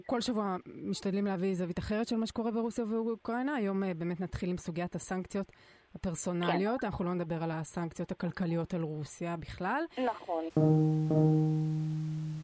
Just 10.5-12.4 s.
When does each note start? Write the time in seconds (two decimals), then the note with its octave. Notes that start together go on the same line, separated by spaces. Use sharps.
10.57 D#3
11.11 D#3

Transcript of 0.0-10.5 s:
כל שבוע משתדלים להביא זווית אחרת של מה שקורה ברוסיה ובאוקראינה. היום באמת נתחיל עם סוגיית הסנקציות הפרסונליות, כן. אנחנו לא נדבר על הסנקציות הכלכליות על רוסיה בכלל. נכון,